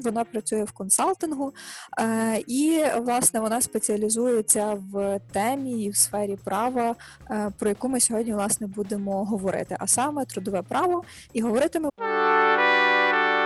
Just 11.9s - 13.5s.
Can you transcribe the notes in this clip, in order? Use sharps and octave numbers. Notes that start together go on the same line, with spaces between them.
G3 D4 F#4 A4
B4
A4